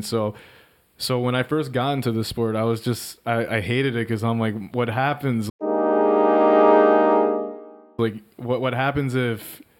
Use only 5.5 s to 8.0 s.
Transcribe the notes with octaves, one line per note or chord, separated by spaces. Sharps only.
G#3 A#3 D4 D#4 G4 G#4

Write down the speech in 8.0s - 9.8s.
Like what what happens if